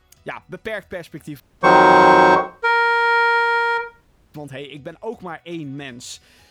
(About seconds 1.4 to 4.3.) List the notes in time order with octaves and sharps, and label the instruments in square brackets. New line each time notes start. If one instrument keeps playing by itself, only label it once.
[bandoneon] F2 D#3 F#3 C5 C#6
A#4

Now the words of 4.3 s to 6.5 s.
Want hey, ik ben ook maar één mens.